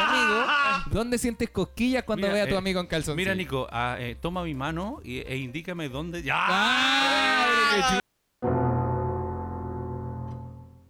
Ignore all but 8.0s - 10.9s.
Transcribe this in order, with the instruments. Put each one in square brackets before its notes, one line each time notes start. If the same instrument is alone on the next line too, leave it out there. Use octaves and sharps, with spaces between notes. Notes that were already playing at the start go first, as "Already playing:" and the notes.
[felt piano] F1 F2 B2 B3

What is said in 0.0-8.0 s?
amigo. ¿Dónde sientes cosquillas cuando Mira, ve a tu eh, amigo en calzoncillo? Mira, Nico, ah, eh, toma mi mano y- e indícame dónde. ¡Ya! ¡Ah!